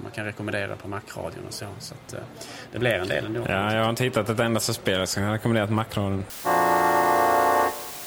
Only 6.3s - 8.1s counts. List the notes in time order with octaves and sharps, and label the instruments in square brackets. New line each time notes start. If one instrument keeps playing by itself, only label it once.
[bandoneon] F2 A#2 F3 A#3 D4 F#4